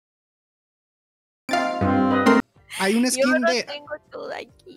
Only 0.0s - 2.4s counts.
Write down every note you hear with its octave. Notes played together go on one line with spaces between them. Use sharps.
C4 D#4 F4 F5 A6 D7
G2 G3 C4 F4
B4 D#5
A3 C4 A#4 C6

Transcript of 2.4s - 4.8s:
hay un Yo skin no de, tengo todo aquí.